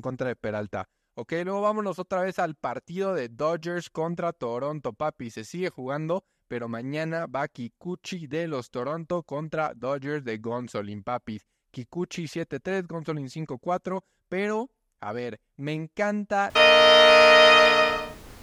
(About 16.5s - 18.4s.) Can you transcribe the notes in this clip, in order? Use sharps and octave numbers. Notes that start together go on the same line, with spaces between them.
D3 A#3 D#5